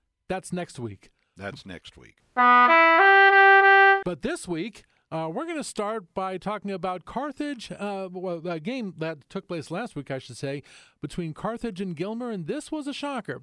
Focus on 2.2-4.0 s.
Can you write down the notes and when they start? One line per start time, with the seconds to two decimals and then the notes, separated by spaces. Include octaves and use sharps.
2.38 B3
2.68 E4
2.99 G4
3.30 G4
3.62 G4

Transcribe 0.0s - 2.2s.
that's next week. That's next week.